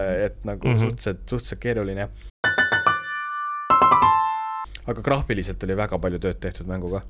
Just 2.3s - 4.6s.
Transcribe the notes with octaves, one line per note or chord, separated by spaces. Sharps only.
F#6 A6
F#6 A6
F#6 A6
D6 F#6
C6 E6
C6 E6
B5 D6
A5 C6